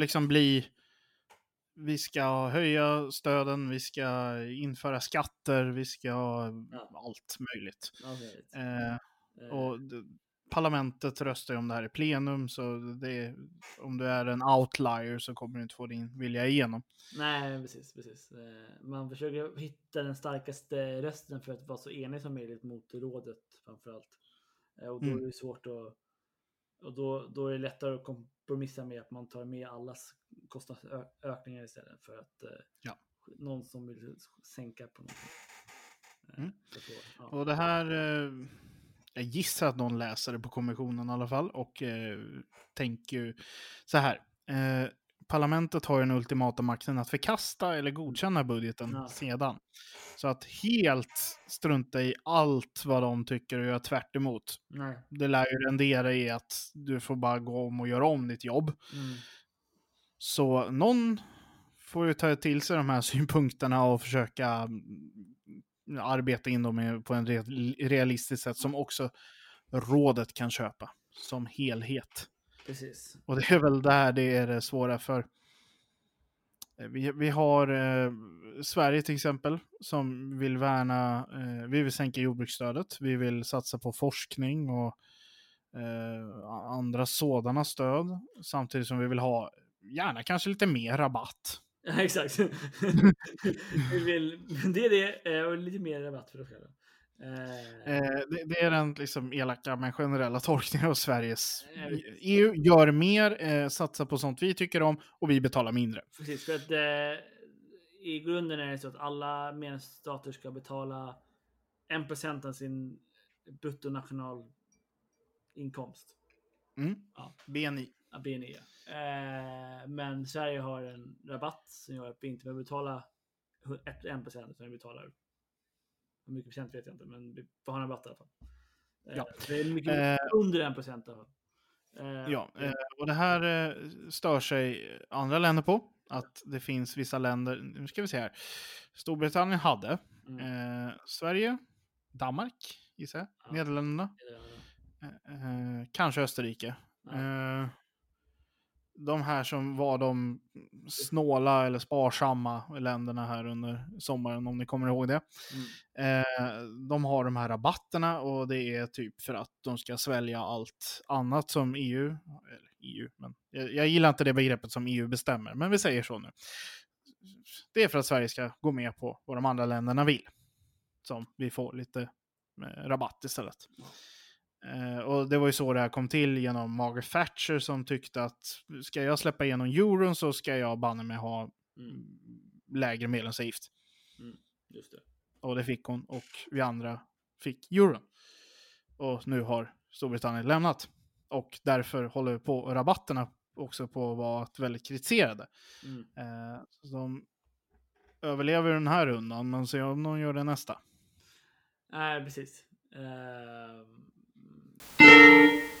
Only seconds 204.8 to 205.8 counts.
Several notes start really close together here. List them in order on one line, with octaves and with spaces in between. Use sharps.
D4 A4 A#4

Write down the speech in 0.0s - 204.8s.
liksom bli, vi ska höja stöden, vi ska införa skatter, vi ska Ja. allt möjligt. okej. Eh, Eh, Och parlamentet röstar ju om det här i plenum, så det, om du är en outlier så kommer du inte få din vilja igenom. Nej, precis. precis. Eh, Man försöker hitta den starkaste rösten för att vara så enig som möjligt mot rådet framförallt. Eh, Och då Mm. är det svårt att... Och då, då är det lättare att kompromissa med att man tar med allas kostnadsökningar istället för att eh, Ja. någon som vill sänka på någonting. Eh, Mm. då- ja. Och det här, eh, jag gissar att någon läser det på kommissionen i alla fall och tänker ju så här. Parlamentet har ju den ultimata makten att förkasta eller godkänna budgeten Ja. sedan. Så att helt strunta i allt vad de tycker och göra tvärt emot. Nej. Det lär ju rendera i att du får bara gå om och göra om ditt jobb. Mm. Så någon får ju ta till sig de här synpunkterna och försöka mm, arbeta in dem på en re- realistiskt sätt som också rådet kan köpa som helhet. Precis. Och det är väl där det är det svåra för. eh, Vi, vi har eh, Sverige till exempel som vill värna, eh, vi vill sänka jordbruksstödet, vi vill satsa på forskning och eh, andra sådana stöd samtidigt som vi vill ha gärna kanske lite mer rabatt. Ja, exakt. Vi vill, det är det. eh, Och lite mer rabatt för oss själva. Eh, Eh, det, det är den liksom elaka men generella tolkningen av Sveriges. Eh, visst. EU gör mer, eh, satsar på sånt vi tycker om och vi betalar mindre. Precis, för att eh, i grunden är det så att alla medlemsstater ska betala 1% av sin bruttonationalinkomst. Mm. Ja. BNI. av BNI. Eh, men Sverige har en rabatt som gör att vi inte behöver betala 1% utan vi betalar hur mycket procent vet jag inte, men vi får ha en rabatt i alla fall. Eh, Ja. Det är mycket Eh, under 1% i alla fall. Eh, Ja, eh, och det här eh, stör sig andra länder på. Att det finns vissa länder, nu ska vi se här. Storbritannien hade, mm, Sverige, Danmark gissar jag, Ja. Nederländerna, kanske Österrike. Ja. De här som var de snåla eller sparsamma länderna här under sommaren, om ni kommer ihåg det. Mm. Eh, de har de här rabatterna och det är typ för att de ska svälja allt annat som EU, eller EU, men jag, jag gillar inte det begreppet som EU bestämmer, men vi säger så nu. Det är för att Sverige ska gå med på vad de andra länderna vill. Som vi får lite eh, rabatt istället. Eh, och det var ju så det här kom till genom Margaret Thatcher som tyckte att ska jag släppa igenom euron så ska jag banne mig ha Mm. lägre medlemsavgift. Just det. Och det fick hon och vi andra fick euron. Och nu har Storbritannien lämnat. Och därför håller på rabatterna också på att vara väldigt kritiserade. Mm. Så de överlever den här rundan, men se om de gör det nästa. Nej, precis. Ehm,